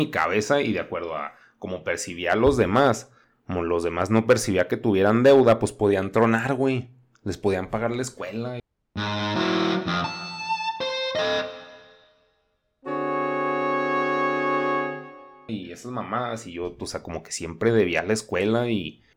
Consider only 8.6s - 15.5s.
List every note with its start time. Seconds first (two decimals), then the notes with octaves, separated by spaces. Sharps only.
8.97 G#2
9.35 F#3 E4
9.86 F2
10.04 A5
10.81 C5
11.16 A4 D#5
12.85 D3 C4 F#4 G#4 C#5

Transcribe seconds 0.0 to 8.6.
mi cabeza y de acuerdo a como percibía a los demás. Como los demás no percibía que tuvieran deuda, pues podían tronar, güey. Les podían pagar la escuela